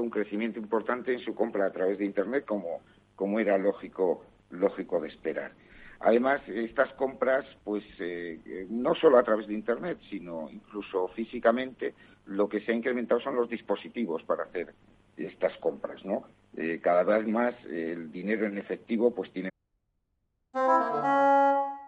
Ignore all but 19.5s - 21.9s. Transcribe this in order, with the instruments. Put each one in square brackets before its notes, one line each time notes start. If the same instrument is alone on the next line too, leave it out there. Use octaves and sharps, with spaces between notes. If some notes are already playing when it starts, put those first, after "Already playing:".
[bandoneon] C4
E4
A#3
D3
C#4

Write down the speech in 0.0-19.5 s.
un crecimiento importante en su compra a través de Internet, como, como era lógico, lógico de esperar. Además, estas compras, pues eh, no solo a través de Internet, sino incluso físicamente, lo que se ha incrementado son los dispositivos para hacer estas compras, ¿no? Eh, cada vez más el dinero en efectivo, pues tiene